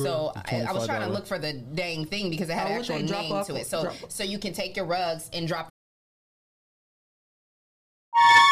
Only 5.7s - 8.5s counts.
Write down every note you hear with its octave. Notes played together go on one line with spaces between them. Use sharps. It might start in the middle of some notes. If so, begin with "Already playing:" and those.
A#5 C#6 A6